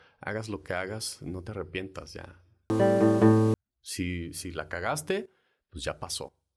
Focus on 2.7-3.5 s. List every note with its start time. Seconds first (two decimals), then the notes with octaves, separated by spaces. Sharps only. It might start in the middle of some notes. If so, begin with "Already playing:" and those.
Already playing: A2 C4
2.79 G3
3.01 A2
3.21 A2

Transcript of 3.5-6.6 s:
Si, si la cagaste, pues ya pasó.